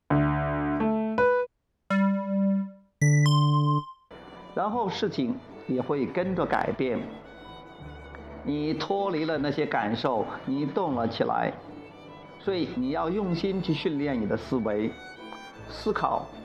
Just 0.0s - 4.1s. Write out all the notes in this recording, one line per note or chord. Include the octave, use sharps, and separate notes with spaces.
D2
A3
B4
G3
D3 B6
C6